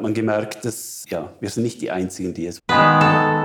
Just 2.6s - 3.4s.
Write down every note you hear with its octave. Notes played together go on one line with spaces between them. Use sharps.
D#3 G#3 B3 B4
A4